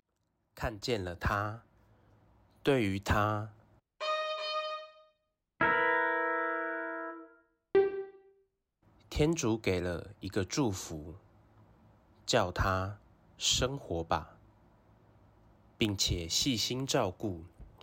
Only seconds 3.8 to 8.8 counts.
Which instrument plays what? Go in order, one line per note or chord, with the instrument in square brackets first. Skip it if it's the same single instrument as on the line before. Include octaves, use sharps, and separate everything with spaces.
[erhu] D#5
D#5
[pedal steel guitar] E4 A#4 B4
[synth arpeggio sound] G4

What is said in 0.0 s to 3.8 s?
看见了他。对于他，